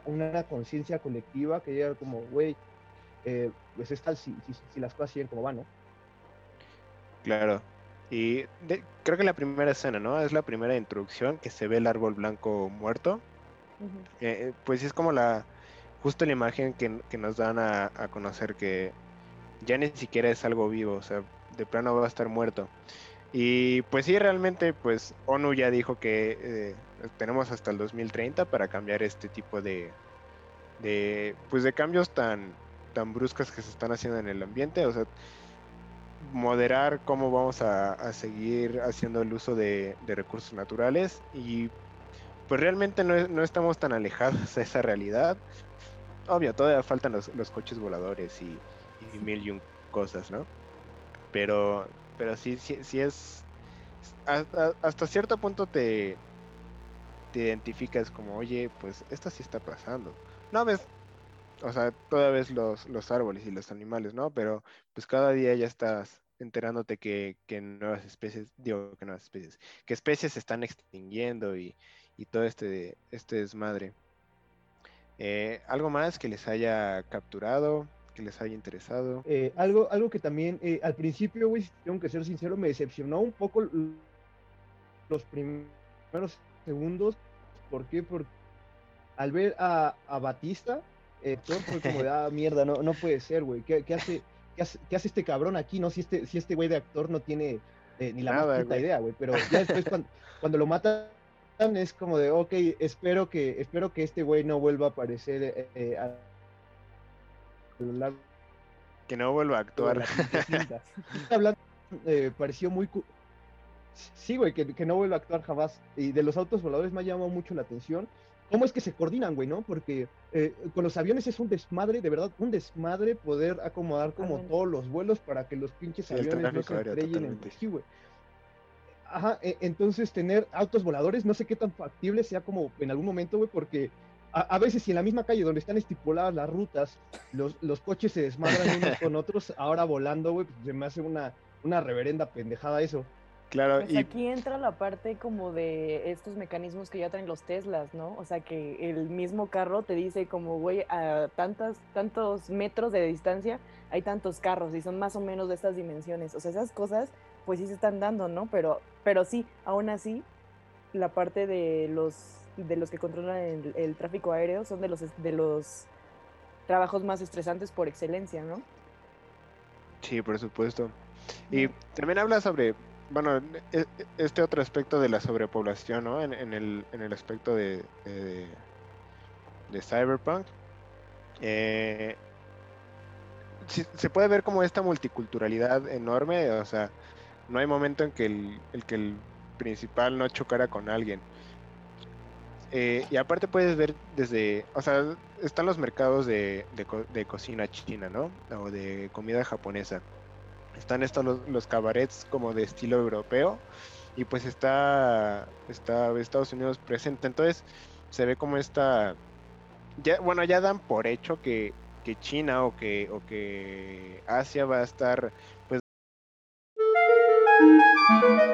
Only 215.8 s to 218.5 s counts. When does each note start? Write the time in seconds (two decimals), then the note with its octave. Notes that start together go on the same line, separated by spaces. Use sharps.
216.79 A4
216.95 F5
217.08 A#4
217.28 A4
217.46 G#5
217.60 D#4
217.79 G#5
217.96 D6
218.09 A3
218.22 B4
218.37 D#5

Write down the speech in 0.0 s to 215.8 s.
una conciencia colectiva que llega como, güey, eh, pues es tal si, si, si, las cosas siguen como van, ¿no? Claro. Y de, creo que la primera escena, ¿no? Es la primera introducción que se ve el árbol blanco muerto. Uh -huh. eh, pues es como la justo la imagen que, que nos dan a, a, conocer que ya ni siquiera es algo vivo, o sea, de plano va a estar muerto. Y pues sí, realmente, pues ONU ya dijo que eh, tenemos hasta el 2030 para cambiar este tipo de, de, pues de cambios tan, tan bruscos que se están haciendo en el ambiente. O sea, moderar cómo vamos a, seguir haciendo el uso de, recursos naturales y pues realmente no, estamos tan alejados de esa realidad. Obvio, todavía faltan los, coches voladores y, mil y un cosas, ¿no? Pero, pero sí, sí, sí es... Hasta, cierto punto te, te identificas como, oye, pues esto sí está pasando. No ves o sea, todavía ves los, los árboles y los animales, ¿no? Pero pues cada día ya estás enterándote que, que nuevas especies, digo que nuevas especies, que especies se están extinguiendo y, todo este, este desmadre. Eh, ¿Algo más que les haya capturado, que les haya interesado? Eh, algo, algo que también eh, al principio, güey, tengo que ser sincero, me decepcionó un poco los primeros segundos. ¿Por qué? Porque al ver a, a Batista, eh, todo fue como de, ah, mierda, no, no puede ser, güey. ¿Qué, hace, qué, hace, este cabrón aquí, no? Si este, si este güey de actor no tiene eh, ni la más puta idea, güey. Pero ya después cuando, lo matan es como de, ok, espero que, espero que este güey no vuelva a aparecer eh, a, largo que no vuelva a actuar. Hablando, eh, pareció muy... Sí, güey, que, que, no vuelva a actuar jamás. Y de los autos voladores me ha llamado mucho la atención cómo es que se coordinan, güey, ¿no? Porque eh, con los aviones es un desmadre, de verdad, un desmadre poder acomodar como todos los vuelos para que los pinches aviones no se estrellen en sí, güey. Ajá, e, entonces tener autos voladores, no sé qué tan factible sea como en algún momento, güey, porque a, veces si en la misma calle donde están estipuladas las rutas, los, los coches se desmadran unos con otros, ahora volando, güey, pues se me hace una, una reverenda pendejada eso. Claro, pues y aquí entra la parte como de estos mecanismos que ya traen los Teslas, ¿no? O sea, que el mismo carro te dice como, güey, a tantas, tantos metros de distancia hay tantos carros y son más o menos de estas dimensiones. O sea, esas cosas pues sí se están dando, ¿no? Pero, pero sí, aún así, la parte de los, de los que controlan el, el tráfico aéreo son de los, de los trabajos más estresantes por excelencia, ¿no? Sí, por supuesto. Y también habla sobre bueno, e, e, este otro aspecto de la sobrepoblación, ¿no? En, el, en el aspecto de, de, Cyberpunk. Eh, se puede ver como esta multiculturalidad enorme, o sea, no hay momento en que el, que el principal no chocara con alguien. Eh, y aparte puedes ver desde, o sea, están los mercados de, de cocina china, ¿no? O de comida japonesa están estos los, cabarets como de estilo europeo y pues está, está Estados Unidos presente. Entonces se ve como esta, ya, bueno, ya dan por hecho que, China o que, o que Asia va a estar pues